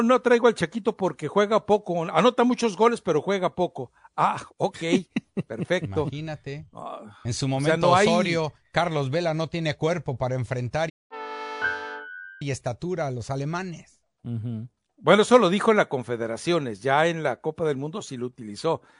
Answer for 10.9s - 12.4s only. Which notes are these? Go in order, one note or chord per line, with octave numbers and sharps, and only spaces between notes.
B3 D4 A4
F#6 G6